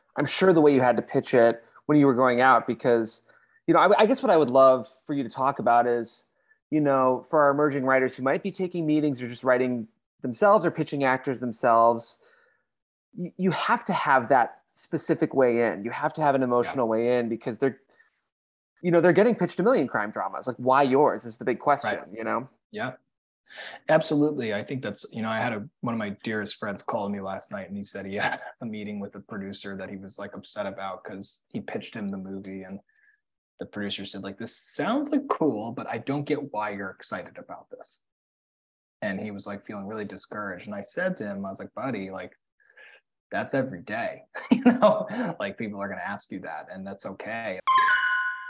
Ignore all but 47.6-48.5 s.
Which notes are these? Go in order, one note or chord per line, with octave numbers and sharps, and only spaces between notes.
C6
G#6
F#6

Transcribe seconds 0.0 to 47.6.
I'm sure the way you had to pitch it when you were going out because you know I, I, guess what i would love for you to talk about is you know for our emerging writers who might be taking meetings or just writing themselves or pitching actors themselves you, you have to have that specific way in you have to have an emotional yeah. way in because they're you know they're getting pitched a million crime dramas like why yours is the big question right. you know yeah Absolutely. I think that's, you know, I had a, one of my dearest friends called me last night and he said he had a meeting with a producer that he was like upset about because he pitched him the movie and the producer said like, this sounds like cool, but I don't get why you're excited about this. And he was like feeling really discouraged. And I said to him, I was like, buddy, like that's every day, you know, like people are going to ask you that and that's okay.